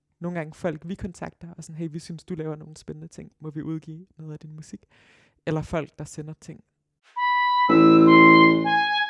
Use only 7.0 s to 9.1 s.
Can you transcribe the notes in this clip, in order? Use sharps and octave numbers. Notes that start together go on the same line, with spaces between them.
B5
A1 E6
C6
G#5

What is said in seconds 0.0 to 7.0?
nogle gange folk, vi kontakter, og sådan, hey, vi synes, du laver nogle spændende ting, må vi udgive noget af din musik? Eller folk, der sender ting